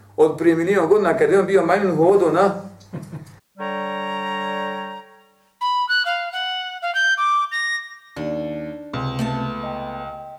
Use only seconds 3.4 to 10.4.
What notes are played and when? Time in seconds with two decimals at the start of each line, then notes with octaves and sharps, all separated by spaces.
3.58 D3 G3 C#5 G5 A#5
5.61 B5
5.89 F#6
6.05 F5
6.32 F#5
6.82 F5
6.95 G6
7.18 D6
7.52 A#6
8.16 D#2 D4
8.93 C#2 C3 C4
9.19 A3 B3 A5
9.63 D#5 G5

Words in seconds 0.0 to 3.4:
od prije milijon godina kad je on bio manjun hodo na,